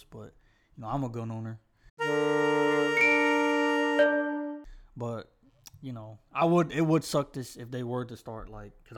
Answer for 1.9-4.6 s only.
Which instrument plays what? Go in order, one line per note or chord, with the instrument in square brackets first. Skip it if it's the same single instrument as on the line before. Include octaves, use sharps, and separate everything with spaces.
[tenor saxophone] D3 [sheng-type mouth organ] A#4 A#5
[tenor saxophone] D4 [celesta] C#7 D7
[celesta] D5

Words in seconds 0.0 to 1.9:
But you know I'm a gun owner,